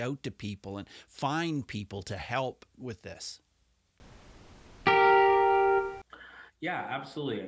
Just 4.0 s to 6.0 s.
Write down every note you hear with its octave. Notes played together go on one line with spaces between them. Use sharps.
G4 A#4